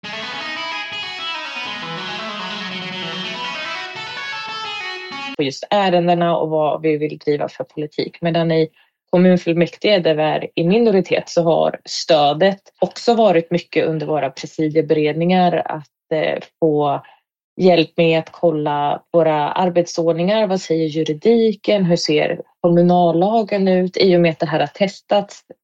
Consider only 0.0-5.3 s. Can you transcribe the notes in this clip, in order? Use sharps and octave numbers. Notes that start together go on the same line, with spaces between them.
G#3
A3
B3
C#4
D#4
E4
G#4
G#4
F#4
E4
D#4
C#4
B3
G#3
E3
F#3
G#3
A3
G#3
F#3
G#3
F#3
F#3
F#3
F#3
E3
F#3
A3
B3
C#4
D#4
E4
F#4
A4
B4
C#5
A4
A4
G#4
F#4
C#4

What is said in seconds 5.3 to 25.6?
på just ärendena och vad vi vill driva för politik. Medan i kommunfullmäktige där vi är i minoritet så har stödet också varit mycket under våra presidieberedningar att eh, få hjälp med att kolla våra arbetsordningar. Vad säger juridiken? Hur ser kommunallagen ut? I och med att det här har testats